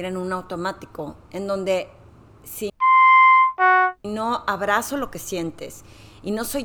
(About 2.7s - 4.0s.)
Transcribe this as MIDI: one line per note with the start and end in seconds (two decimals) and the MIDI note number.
2.82 3.48 84
3.59 3.85 66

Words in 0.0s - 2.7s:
en un automático, en donde si